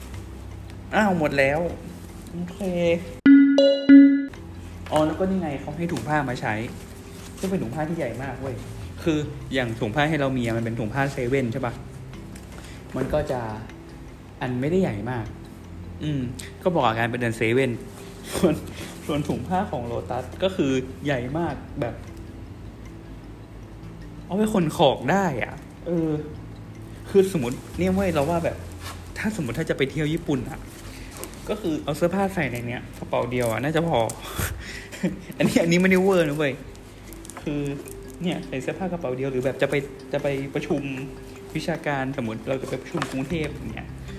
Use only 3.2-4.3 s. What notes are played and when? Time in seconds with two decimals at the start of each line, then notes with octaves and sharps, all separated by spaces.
3.26 C#4
3.58 C#5
3.89 C#4